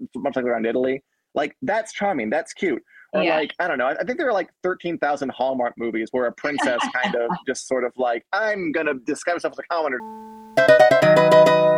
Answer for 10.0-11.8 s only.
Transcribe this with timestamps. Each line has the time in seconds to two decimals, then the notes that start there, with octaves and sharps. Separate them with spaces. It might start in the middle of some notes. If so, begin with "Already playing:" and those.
Already playing: A3
10.57 C5 E5
10.68 B4 D#5
10.79 D#5 F#5
10.91 C5 E5
11.02 D#3 F#3 D#5
11.16 B4 D#5
11.31 B4 D#5
11.46 B4 D#5